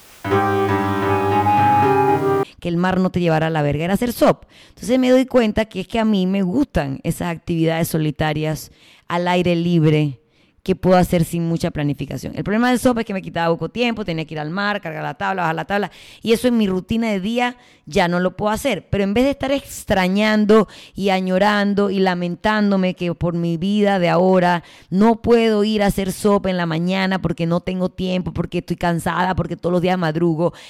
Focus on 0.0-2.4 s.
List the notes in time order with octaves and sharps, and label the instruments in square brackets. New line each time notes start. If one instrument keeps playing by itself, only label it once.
[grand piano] G2
[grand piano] G#2 [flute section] G4
[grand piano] G2 [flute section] G4
[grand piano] G2
[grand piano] G#2 [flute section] G#5
[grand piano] G#2
[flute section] G#5
[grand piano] C3
[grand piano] C#3 [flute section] G4
[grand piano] D#3
[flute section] G4